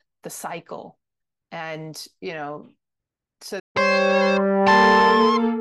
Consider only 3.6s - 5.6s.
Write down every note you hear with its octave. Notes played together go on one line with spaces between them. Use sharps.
G3 C5 C#5
A#3 A4 A5 C6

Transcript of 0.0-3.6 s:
the cycle. And you know so